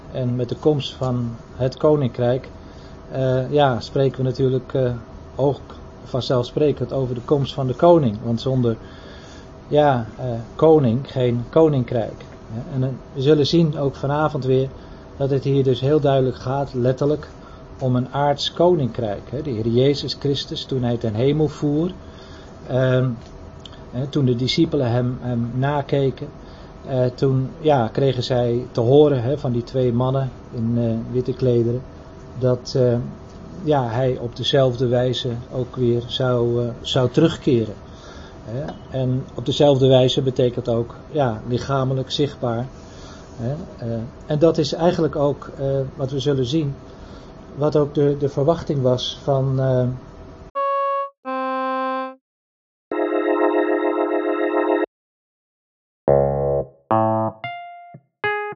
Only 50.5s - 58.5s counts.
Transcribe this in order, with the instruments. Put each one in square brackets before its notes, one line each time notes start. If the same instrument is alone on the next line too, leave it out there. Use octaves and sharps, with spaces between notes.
[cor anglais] C#5
C4
[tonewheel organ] D#4 F4 G#4 C5 E5 A#5
[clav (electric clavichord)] C#2
A2
F5
G#4